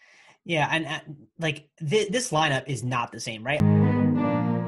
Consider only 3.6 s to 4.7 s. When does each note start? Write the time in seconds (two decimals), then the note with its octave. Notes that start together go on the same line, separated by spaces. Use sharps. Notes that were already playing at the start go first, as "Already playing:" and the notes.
Already playing: G#2 D#3 G#3
3.82 B3
4.15 A#2 F3 A#3 D4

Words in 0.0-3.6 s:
Yeah, and uh, like th- this lineup is not the same, right?